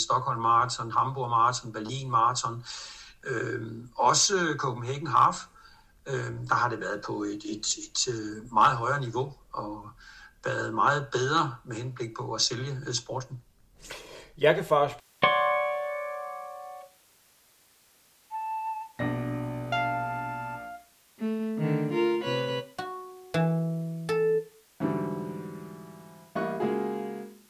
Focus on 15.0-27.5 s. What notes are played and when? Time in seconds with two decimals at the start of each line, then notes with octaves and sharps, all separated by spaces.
15.23 C#5 D5 F#5 C6
18.31 A5
18.99 A#1 B2 D4 A#6
19.72 F5 A5
21.19 A3
21.58 D3 D#3
21.92 F4 A#4
22.24 C3 B4 C#5
22.78 F#4
23.34 E3
24.09 A4
24.80 E2 G#2 D3 F#3 G3
26.35 A1 G3 A#3 D#5 C#6 F#6
26.60 C#3 G#3 A#3 F4 F#4 G#4